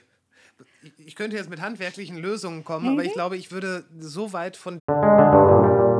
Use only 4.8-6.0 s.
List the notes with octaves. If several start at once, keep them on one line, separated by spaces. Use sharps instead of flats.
D3
G#3
D3
G2
A#2
G3
A#2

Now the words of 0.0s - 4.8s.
Ich könnte jetzt mit handwerklichen Lösungen kommen, aber ich glaube, ich würde so weit von